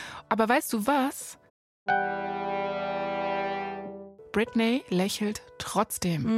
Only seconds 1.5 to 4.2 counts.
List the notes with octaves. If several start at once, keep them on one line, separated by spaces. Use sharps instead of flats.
E2 G3 F#5 G5